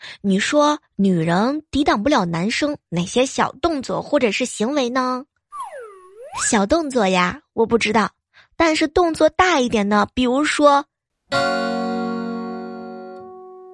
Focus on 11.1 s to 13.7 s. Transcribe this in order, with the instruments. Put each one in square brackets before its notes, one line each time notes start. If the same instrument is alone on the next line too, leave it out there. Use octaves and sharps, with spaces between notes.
[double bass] F#3 A#3 [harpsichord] C#4 F4 F5 [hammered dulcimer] F#4 F#5